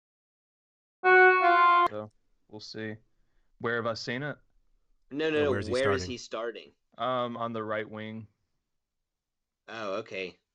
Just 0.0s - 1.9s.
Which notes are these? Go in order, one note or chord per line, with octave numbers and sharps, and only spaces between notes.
F#4
F4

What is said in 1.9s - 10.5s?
So we'll see. Where have I seen it? no no no where's he where is starting? he starting? Um, on the right wing, Oh, okay.